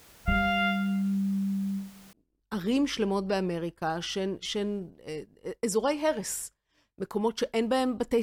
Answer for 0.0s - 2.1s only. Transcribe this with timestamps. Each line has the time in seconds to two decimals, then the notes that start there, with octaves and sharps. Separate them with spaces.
0.28 G3 F5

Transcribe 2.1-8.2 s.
ערים שלמות באמריקה שהן, שהן אה, אזורי הרס. מקומות שאין בהם בתי